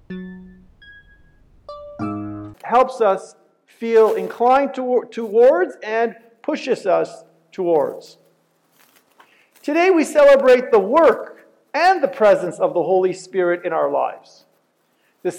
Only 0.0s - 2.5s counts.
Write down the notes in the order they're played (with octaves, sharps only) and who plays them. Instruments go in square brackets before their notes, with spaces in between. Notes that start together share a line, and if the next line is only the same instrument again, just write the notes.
[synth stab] F#3 A6
G#6
D5
[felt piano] G#2 G#3 [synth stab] F5 D6 E6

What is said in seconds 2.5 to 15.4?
helps us feel inclined to, towards and pushes us towards. Today we celebrate the work and the presence of the Holy Spirit in our lives. This